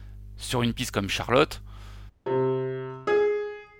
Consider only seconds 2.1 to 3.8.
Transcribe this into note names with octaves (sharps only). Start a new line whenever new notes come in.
C3
G#4